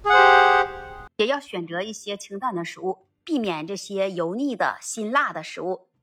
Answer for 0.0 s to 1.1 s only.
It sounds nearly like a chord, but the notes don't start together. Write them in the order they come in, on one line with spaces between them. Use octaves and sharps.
G#4 F#5 C5 G4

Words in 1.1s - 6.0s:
也要选择一些清淡的食物，避免这些油腻的辛辣的食物。